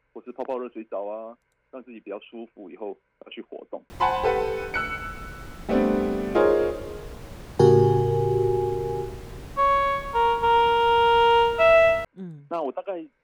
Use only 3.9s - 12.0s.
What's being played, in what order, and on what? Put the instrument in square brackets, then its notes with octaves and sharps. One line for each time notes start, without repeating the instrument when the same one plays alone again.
[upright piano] C5 F#5 G#5 A5 B5 C6
G4 A4 B4 F#5
E6 F#6 C#7
G3 A3 B3 C4 D4
D#4 F4 G#4 A#4 C5 C#5
[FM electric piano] A2 C#3 F#4 G4 A#4 G#5
[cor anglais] C#5
A#4
A#4
E5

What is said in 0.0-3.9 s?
或是泡泡热水澡啊，让自己比较舒服，以后要去活动。